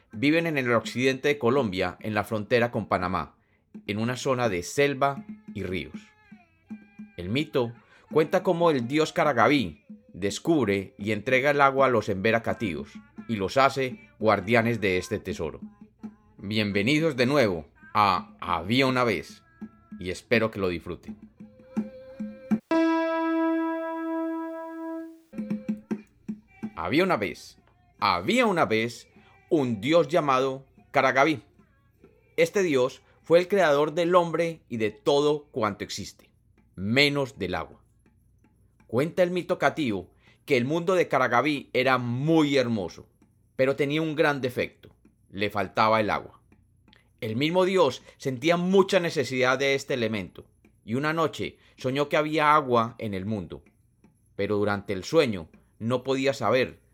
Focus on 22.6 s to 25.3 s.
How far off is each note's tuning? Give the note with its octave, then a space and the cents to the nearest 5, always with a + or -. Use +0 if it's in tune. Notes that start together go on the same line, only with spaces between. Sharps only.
E4 -20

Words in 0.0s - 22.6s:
viven en el occidente de Colombia, en la frontera con Panamá, en una zona de selva y ríos. El mito cuenta cómo el dios Caragaví descubre y entrega el agua a los Emberacatíos y los hace guardianes de este tesoro. Bienvenidos de nuevo a Había una vez y espero que lo disfruten.